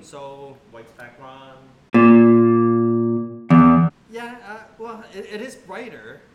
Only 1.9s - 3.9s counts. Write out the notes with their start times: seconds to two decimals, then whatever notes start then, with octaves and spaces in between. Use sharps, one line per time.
1.94 A#2
3.50 E2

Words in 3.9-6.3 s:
Yeah, uh, well, it, it is brighter,